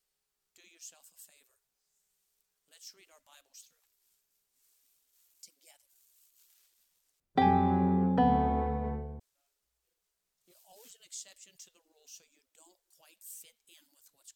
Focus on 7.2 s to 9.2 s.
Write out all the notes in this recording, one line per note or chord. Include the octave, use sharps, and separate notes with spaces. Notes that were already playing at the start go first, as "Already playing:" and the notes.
F2 F#3 C4 G4 G#5
D2 A3 B3